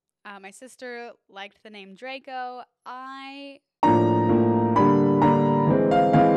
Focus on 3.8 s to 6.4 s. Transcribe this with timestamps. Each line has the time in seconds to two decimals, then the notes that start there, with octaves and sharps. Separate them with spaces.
3.83 A2 F3 A#3 D4 A#5
4.29 A2 F3 A#3 D4
4.75 D3 G3 A#3 D4 B5
5.22 D3 G3 A#3 D4 A#5
5.67 E3 G#3 C4
5.91 F5
6.13 E3 G#3 C4 F5